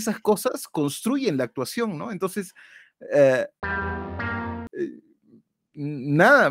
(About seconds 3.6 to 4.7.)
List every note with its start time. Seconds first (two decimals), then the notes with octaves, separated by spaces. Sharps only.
3.63 E2 G3
3.81 E2
4.01 F2
4.19 G2 A#3
4.39 F2